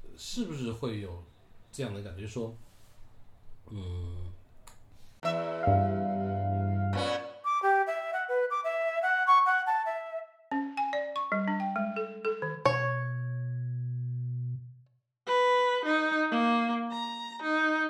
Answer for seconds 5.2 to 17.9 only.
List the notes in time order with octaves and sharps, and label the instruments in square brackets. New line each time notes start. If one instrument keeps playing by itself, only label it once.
[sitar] E2 E5
[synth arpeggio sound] G2 F5
[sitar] A#2 B3 C#4
[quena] D6
G4
E5
F#5
B4
D6
E5
F#5
C#6
F#5
A5
E5
[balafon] C#4
G#5
D5
C#6
G3
D4
G5
G#3
A4
A4
D#3
[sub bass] B2 [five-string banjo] C#5
[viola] B4
D#4
A#3
A#5
D#4